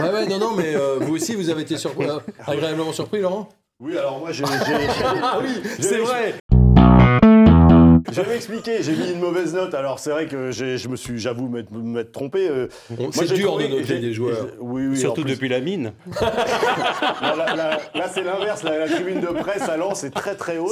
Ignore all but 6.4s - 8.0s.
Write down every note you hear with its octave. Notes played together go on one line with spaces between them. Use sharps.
B1
B1
B2
A3
E2
E2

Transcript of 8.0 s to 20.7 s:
Je vais expliquer, j'ai mis une mauvaise note. Alors, c'est vrai que je me suis, j'avoue, m'être trompé. euh, C'est j'ai dur trouvé- de noter des joueurs. Oui, oui. Surtout depuis la mine. Là, là, là, là, c'est l'inverse. La, la tribune de presse à Lens est très très haute.